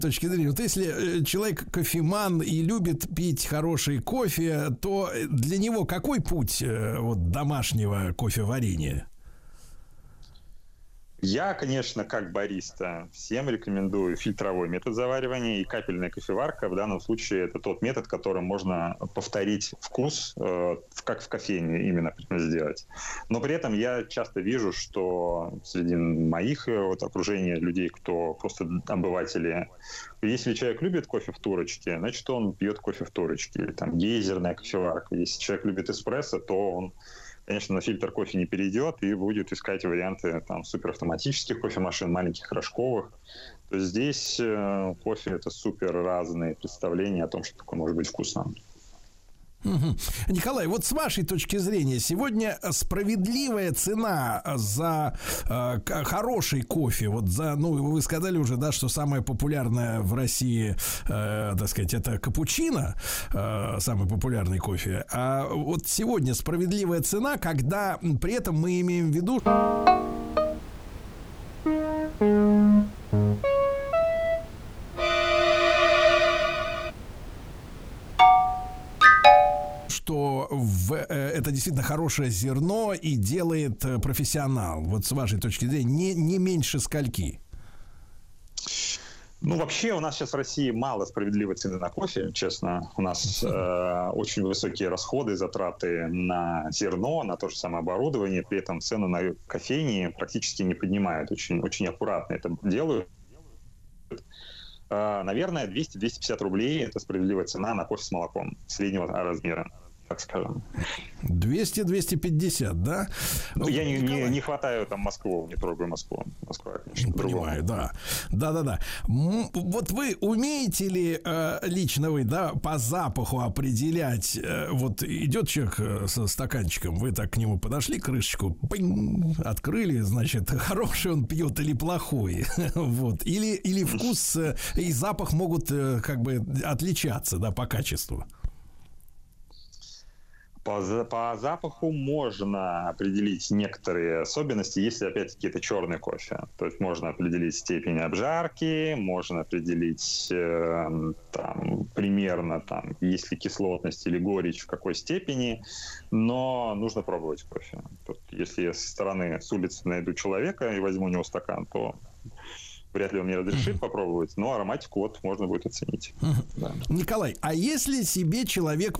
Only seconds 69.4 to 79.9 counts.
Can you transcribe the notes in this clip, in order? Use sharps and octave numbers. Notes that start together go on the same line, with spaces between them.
G#3 A#3 D#4
F#4
D#5
D#4
G#3
G#2
C#5
E5
F4 D#5 E5 D6 D#6 F#6
F#5 A#5 D6
D#6 G6 A6 B6
D5 F#5 G#5